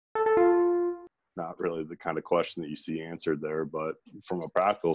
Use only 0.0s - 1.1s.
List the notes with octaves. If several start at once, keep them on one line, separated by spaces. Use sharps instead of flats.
A4
A4
F4